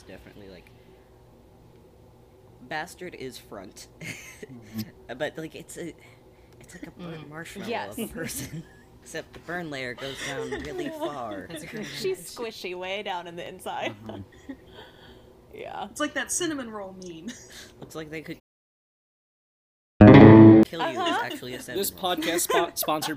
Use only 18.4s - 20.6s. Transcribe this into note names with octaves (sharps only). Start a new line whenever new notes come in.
G#2
C3
C#3
A2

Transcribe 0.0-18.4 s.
definitely like bastard is front, but like it's a it's like a burnt marshmallow Mm. Yes. of a person, except the burn layer goes down really far. That's a great She's squishy way down in the inside. Mm-hmm. yeah. It's like that cinnamon roll meme. Looks like they could